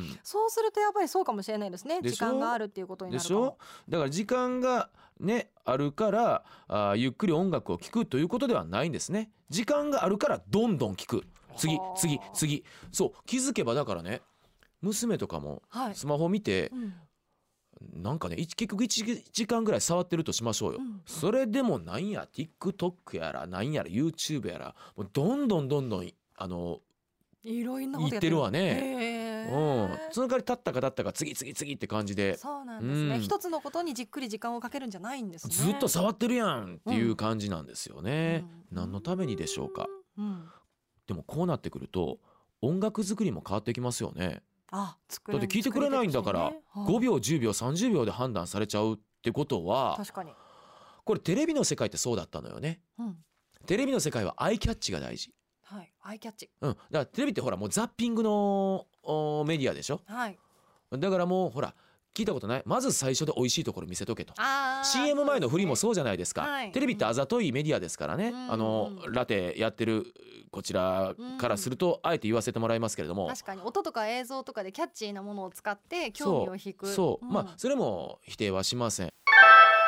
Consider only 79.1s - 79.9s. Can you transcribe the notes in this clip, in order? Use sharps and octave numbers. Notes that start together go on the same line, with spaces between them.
C#6
A5
G5
E5